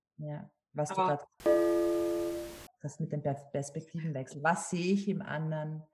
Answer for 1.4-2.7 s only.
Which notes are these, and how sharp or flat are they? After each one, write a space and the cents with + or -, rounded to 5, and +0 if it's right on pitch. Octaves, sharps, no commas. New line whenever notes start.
F4 -35 A4 -35 D5 +40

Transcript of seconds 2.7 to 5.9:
hast mit dem Perspektivenwechsel. Was sehe ich im anderen?